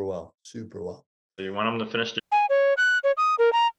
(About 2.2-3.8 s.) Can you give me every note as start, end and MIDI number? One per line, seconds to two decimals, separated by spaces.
2.32 2.46 80
2.49 2.74 73
2.77 2.98 90
3.04 3.12 73
3.17 3.35 87
3.38 3.52 70
3.53 3.67 82